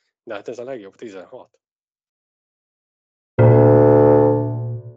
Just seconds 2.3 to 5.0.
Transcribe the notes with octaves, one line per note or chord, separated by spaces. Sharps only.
D2 A#2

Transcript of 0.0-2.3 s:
de hát ez a legjobb 16.